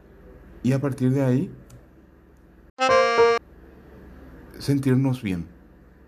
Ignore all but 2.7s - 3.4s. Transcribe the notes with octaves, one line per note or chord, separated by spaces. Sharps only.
C4
A#3 C5
A#4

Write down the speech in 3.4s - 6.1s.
sentirnos bien.